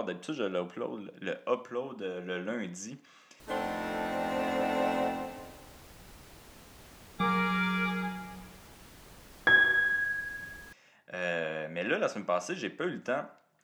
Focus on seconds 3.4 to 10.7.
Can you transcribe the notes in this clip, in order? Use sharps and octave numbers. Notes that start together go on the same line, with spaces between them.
F2 A3 B3 C4 D4 D#4
F#3 G#4 A#4 D6 F6
G#6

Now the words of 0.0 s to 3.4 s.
D'habitude, je l'upload le, upload euh, le lundi.